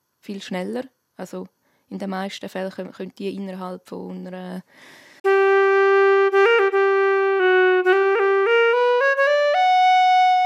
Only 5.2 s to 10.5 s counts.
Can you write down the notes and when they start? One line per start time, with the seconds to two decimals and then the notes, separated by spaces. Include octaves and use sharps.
5.24 G4
6.32 G4
6.46 A#4
6.59 G4
6.72 G4
7.40 F#4
7.84 F#4
7.93 G4
8.15 A#4
8.19 G4
8.46 A#4
8.73 B4
9.01 C#5
9.17 C#5
9.27 D5
9.54 F#5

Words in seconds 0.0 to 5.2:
viel schneller. Also in den meisten Fällen können die innerhalb von einer